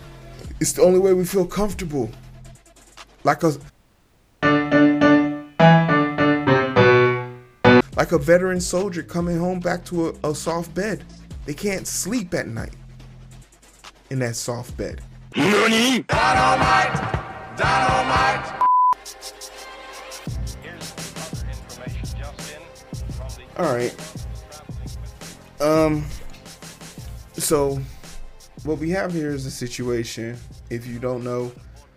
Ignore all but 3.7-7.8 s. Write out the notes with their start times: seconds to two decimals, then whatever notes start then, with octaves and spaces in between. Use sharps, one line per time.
4.43 D3 D4
4.72 D3 D4
5.01 D3 D4
5.60 E3 E4
5.88 D3 D4
6.18 D3 D4
6.47 C3 C4
6.76 B2 B3
7.64 B2 B3